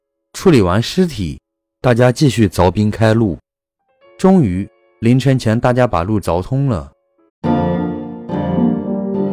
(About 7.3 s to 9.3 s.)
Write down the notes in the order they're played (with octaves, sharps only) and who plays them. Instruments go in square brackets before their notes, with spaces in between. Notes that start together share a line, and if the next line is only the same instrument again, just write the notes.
[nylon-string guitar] F2 D3 F3 [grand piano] A#3
[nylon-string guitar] F2 D3 F3 [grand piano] G3
[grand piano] A#3
G3
[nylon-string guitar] D3 F3 [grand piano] G3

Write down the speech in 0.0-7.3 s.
处理完尸体，大家继续凿冰开路。终于，凌晨前，大家把路凿通了。